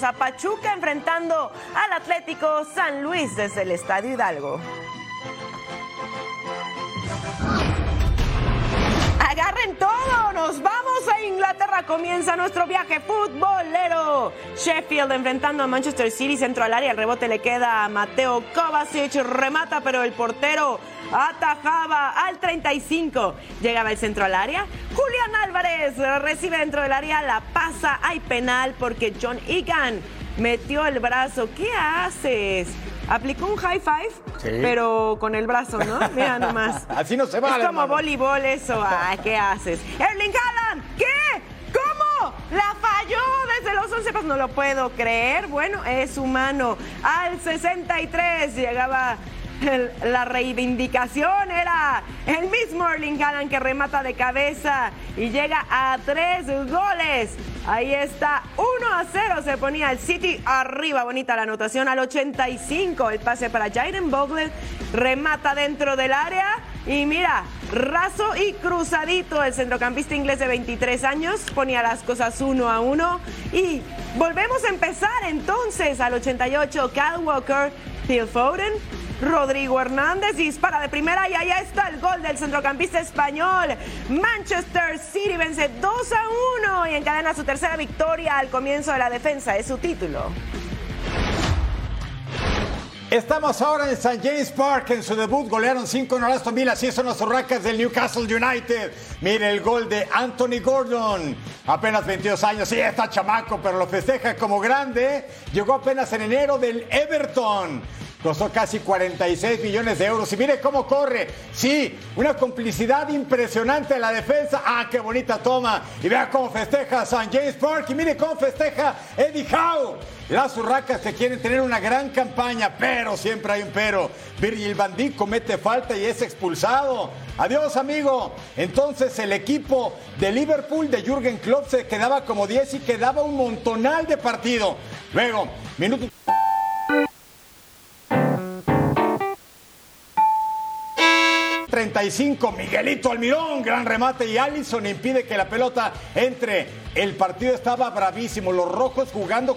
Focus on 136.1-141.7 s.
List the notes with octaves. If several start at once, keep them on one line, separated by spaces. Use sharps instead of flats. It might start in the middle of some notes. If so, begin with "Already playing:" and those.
G5 A5
D4 B4
D3 F#3 A3 B3 C4 D4
F#3
D#2 G#2 C#3 A#3 C4 D4
A3 D#4 F4 F#4 A4 D5
G4
A5
E4 C#5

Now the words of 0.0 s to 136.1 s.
a Pachuca enfrentando al Atlético San Luis desde el Estadio Hidalgo. Agarren todo, nos vamos a Inglaterra. Comienza nuestro viaje futbolero. Sheffield enfrentando a Manchester City, centro al área. El rebote le queda a Mateo Kovacic. Remata, pero el portero atajaba al 35. Llegaba el centro al área. Julián Álvarez recibe dentro del área. La pasa. Hay penal porque John Egan metió el brazo. ¿Qué haces? Aplicó un high five, pero con el brazo, ¿no? Mira nomás. Así no se va. Es como voleibol eso. Ay, ¿qué haces? Erling Haaland, ¿qué? ¿Cómo? La falló desde los 11 pues no lo puedo creer. Bueno, es humano. Al 63 llegaba la reivindicación era el mismo Erling Haaland que remata de cabeza y llega a tres goles. Ahí está, 1 a 0 se ponía el City. Arriba, bonita la anotación al 85, el pase para Jaden Bogle, remata dentro del área y mira, raso y cruzadito. El centrocampista inglés de 23 años ponía las cosas 1 a 1 y volvemos a empezar entonces al 88, Kyle Walker, Phil Foden, Rodrigo Hernández dispara de primera y allá está el gol del centrocampista español. Manchester City vence 2 a 1 y encadena su tercera victoria al comienzo de la defensa de su título. Estamos ahora en St. James Park. En su debut golearon 5 en Aston Villa. Así son los urracas del Newcastle United. Mire el gol de Anthony Gordon. Apenas 22 años. Sí, está chamaco, pero lo festeja como grande. Llegó apenas en enero del Everton. Costó casi 46 millones de euros. Y mire cómo corre. Sí, una complicidad impresionante en la defensa. Ah, qué bonita toma. Y vea cómo festeja St. James Park. Y mire cómo festeja Eddie Howe. Las urracas que quieren tener una gran campaña, pero siempre hay un pero. Virgil Dijk comete falta y es expulsado. Adiós, amigo. Entonces el equipo de Liverpool de Jürgen Klopp se quedaba como 10 y quedaba un montonal de partido. Luego, minuto